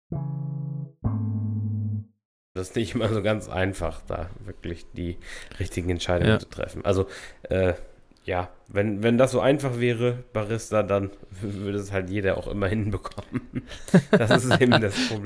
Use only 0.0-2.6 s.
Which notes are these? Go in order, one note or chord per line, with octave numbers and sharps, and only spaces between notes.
C#3 E3
G#2 A3 A#3 C4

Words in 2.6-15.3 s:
Das ist nicht immer so ganz einfach, da wirklich die richtigen Entscheidungen ja. zu treffen. Also, äh, ja, wenn, wenn das so einfach wäre, Barista, dann würde es halt jeder auch immer hinbekommen. Das ist eben das Problem.